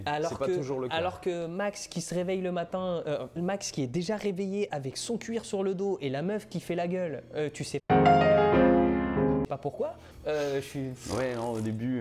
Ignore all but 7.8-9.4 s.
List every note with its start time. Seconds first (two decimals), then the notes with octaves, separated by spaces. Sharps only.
7.89 F2 D#3 G#3 C4 F#5
8.06 F5
8.21 D#5
8.38 G#4
8.52 C#2 C#3 F3 C4 F4
9.16 D#2 C#3 G#3 C4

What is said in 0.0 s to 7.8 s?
Alors C'est pas que, toujours le cas. alors que Max qui se réveille le matin, euh, Max qui est déjà réveillé avec son cuir sur le dos et la meuf qui fait la gueule, euh, tu sais